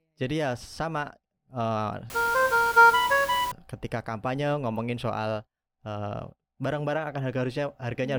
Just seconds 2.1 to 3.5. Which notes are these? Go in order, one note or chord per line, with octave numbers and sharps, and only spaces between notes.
A#4
C5
A#4
A#4
B5
C#5
B5